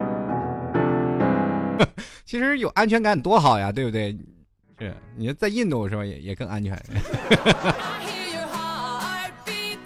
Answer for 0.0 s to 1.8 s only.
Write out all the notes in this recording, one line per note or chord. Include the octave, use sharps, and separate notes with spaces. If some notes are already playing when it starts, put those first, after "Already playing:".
Already playing: C#2 B2 G3 B3 D#4
F1 E2 B2
D2 C3 F3 A3 D4
G2 E3 G#3 C4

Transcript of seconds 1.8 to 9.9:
其实有安全感多好呀，对不对？是，你在印度是吧？也也更安全。